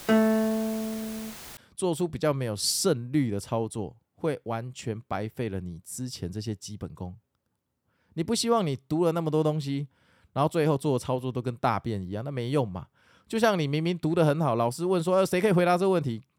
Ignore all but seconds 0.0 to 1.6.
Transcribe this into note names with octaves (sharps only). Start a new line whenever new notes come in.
A3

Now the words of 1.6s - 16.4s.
做出比较没有胜率的操作，会完全白费了你之前这些基本功。你不希望你读了那么多东西，然后最后做的操作都跟大便一样，那没用嘛。就像你明明读得很好，老师问说，呃，谁可以回答这个问题？